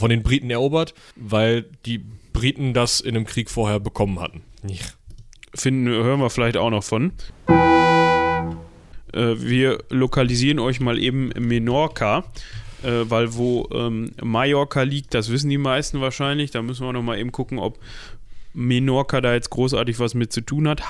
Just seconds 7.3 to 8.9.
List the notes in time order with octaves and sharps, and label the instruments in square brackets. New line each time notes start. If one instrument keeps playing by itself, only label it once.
[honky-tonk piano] E2 [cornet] B4 [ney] G5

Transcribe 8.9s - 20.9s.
Äh, wir lokalisieren euch mal eben Menorca, äh, weil wo ähm, Mallorca liegt, das wissen die meisten wahrscheinlich. Da müssen wir noch mal eben gucken, ob Menorca da jetzt großartig was mit zu tun hat.